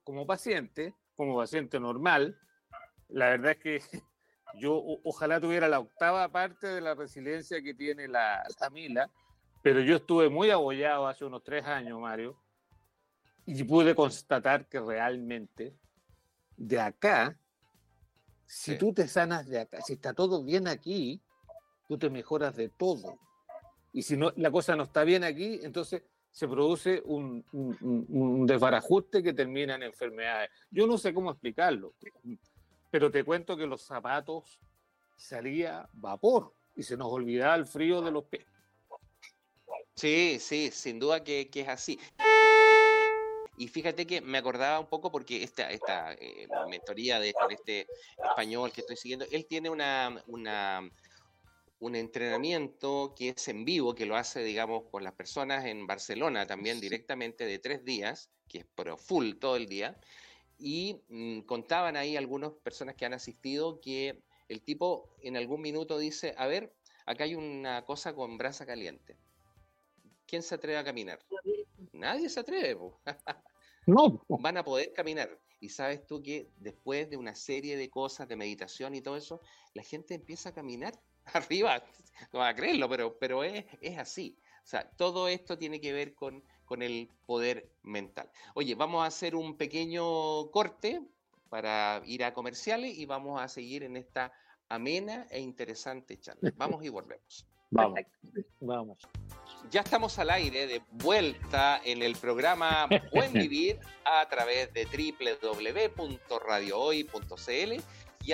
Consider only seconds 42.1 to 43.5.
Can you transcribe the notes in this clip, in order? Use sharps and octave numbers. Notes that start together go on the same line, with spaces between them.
A4